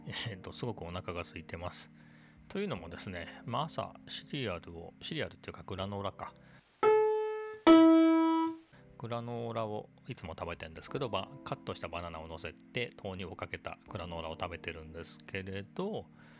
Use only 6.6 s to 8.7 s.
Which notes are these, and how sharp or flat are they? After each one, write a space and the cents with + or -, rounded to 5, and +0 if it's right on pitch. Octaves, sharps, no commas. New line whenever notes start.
A4 -35
E4 -25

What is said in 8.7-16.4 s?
グラノーラをいつも食べてるんですけどカットしたバナナを乗せて豆乳をかけたグラノーラを食べてるんですけれど、